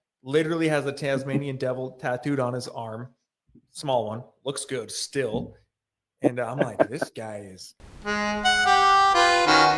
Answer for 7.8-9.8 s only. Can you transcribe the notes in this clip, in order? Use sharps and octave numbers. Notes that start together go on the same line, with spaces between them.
G#3
F#5
G4
F4 B4
D#3 C#4 F#4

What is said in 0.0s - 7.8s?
Literally has a Tasmanian devil tattooed on his arm, small one, looks good still. And I'm like, this guy is.